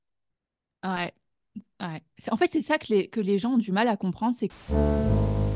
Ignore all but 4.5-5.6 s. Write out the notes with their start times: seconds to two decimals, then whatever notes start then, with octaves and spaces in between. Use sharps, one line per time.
4.69 D2 A3
5.04 G#1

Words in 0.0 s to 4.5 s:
Ouais. Ouais. En fait, c'est ça que les, que les gens ont du mal à comprendre, c'est